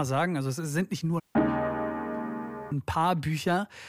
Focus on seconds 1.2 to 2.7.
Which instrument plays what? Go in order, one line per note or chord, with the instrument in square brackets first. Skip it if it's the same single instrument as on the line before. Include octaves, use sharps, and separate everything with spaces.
[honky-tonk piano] D#2 C#3 G#3 D#4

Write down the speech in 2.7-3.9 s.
ein paar Bücher.